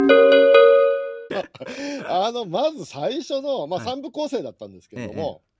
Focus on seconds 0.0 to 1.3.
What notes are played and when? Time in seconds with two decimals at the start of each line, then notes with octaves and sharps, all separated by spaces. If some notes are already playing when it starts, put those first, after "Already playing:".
Already playing: C#4 G4
0.09 A#4 C#5
0.32 A#4 C#5
0.54 A#4 C#5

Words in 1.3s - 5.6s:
あの、まず最初の、まあ、はい。3部構成だったんですけども、